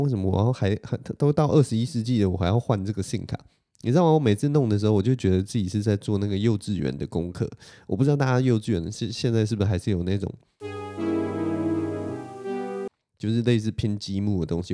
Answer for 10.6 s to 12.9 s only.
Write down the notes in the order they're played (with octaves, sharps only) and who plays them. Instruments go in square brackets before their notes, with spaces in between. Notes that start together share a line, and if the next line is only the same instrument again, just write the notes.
[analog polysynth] G2 G#4
D#3 G3 A#3 C#4 E4
G2 D#4
D#3 G3 A#3 C#4 E4
B2 G4
G3 B3 G4